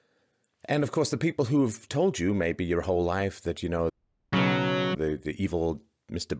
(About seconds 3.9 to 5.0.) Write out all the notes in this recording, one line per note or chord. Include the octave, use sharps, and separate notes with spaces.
B1 C#3 F#3